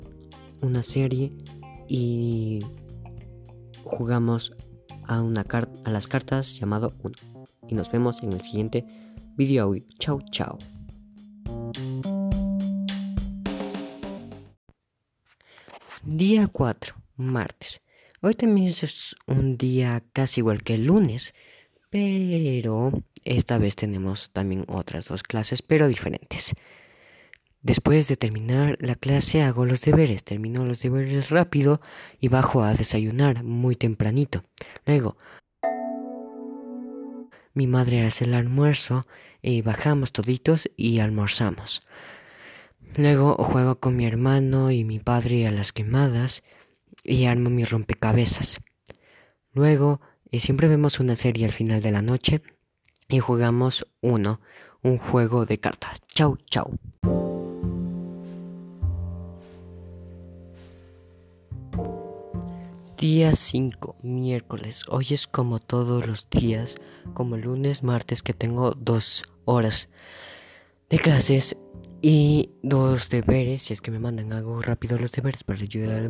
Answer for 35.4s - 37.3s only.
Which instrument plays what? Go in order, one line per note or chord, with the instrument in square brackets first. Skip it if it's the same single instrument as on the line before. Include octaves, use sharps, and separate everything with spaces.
[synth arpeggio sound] B3 C#4 A4 [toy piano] E5 F#5